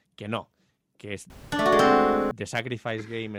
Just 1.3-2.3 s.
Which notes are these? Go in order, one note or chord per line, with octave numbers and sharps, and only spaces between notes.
D4
A3
F#4
G#3
C4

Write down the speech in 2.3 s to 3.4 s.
The Sacrifice Game